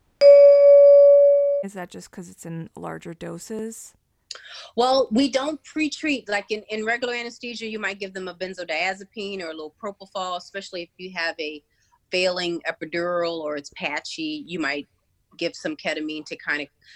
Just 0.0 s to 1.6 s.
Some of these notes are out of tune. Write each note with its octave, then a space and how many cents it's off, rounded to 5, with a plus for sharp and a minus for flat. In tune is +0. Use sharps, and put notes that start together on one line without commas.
C#5 +40